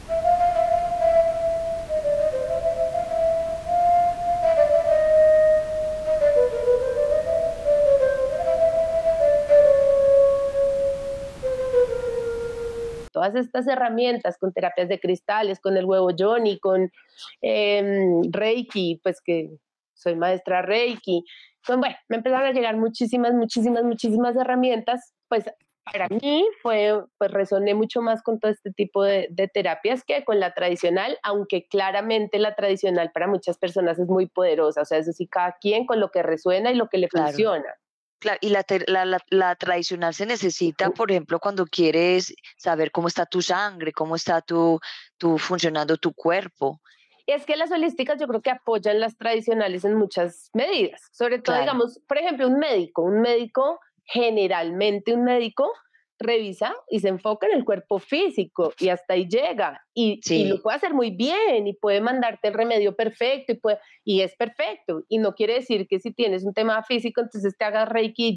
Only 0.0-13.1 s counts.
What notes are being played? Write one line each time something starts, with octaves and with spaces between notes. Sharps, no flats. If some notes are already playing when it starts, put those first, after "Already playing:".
E5
F5
F5
E5
F5
E5
E5
D#5
D5
D#5
C5
E5
E5
E5
F5
E5
F5
F5
E5
D5
E5
D#5
D#5
D5
B4
A#4
B4
C5
D5
D#5
E5
D5
C#5
C5
D#5
F5
E5
E5
E5
E5
E5
D5
D5
C#5
C5
C5
B4
A#4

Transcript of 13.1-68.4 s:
todas estas herramientas, con terapias de cristales, con el huevo Johnny, con em, Reiki, pues que soy maestra Reiki, pues bueno, me empezaron a llegar muchísimas, muchísimas, muchísimas herramientas, pues para mí fue, pues resoné mucho más con todo este tipo de, terapias que con la tradicional, aunque claramente la tradicional para muchas personas es muy poderosa, o sea, eso sí, cada quien con lo que resuena y lo que le funciona. Claro, y la, la, la, tradicional se necesita, por ejemplo, cuando quieres saber cómo está tu sangre, cómo está tu, tu funcionando tu cuerpo. Y es que las holísticas yo creo que apoyan las tradicionales en muchas medidas, sobre todo, digamos, por ejemplo, un médico, un médico, generalmente un médico revisa y se enfoca en el cuerpo físico y hasta ahí llega. Y, lo puede hacer muy bien y puede mandarte el remedio perfecto y, puede, y es perfecto. Y no quiere decir que si tienes un tema físico entonces te hagas reiki y